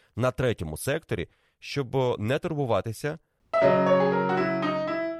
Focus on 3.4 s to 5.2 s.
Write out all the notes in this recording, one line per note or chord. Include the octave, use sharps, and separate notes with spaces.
E5
C#3 F#3 D#5
C#5
G#4
A#4
F#4
E4
D#4
E4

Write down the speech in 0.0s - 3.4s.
на третьому секторі, щоб не турбуватися